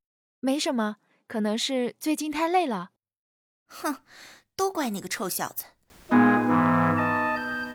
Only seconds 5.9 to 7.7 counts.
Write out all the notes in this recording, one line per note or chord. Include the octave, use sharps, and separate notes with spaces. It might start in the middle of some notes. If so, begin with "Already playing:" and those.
A#2 G#3 B3 D#4 G#4
G#2 E3
D#5 A5
G6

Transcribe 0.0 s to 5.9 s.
：“没什么，可能是最近太累了。”哼。都怪那个臭小子，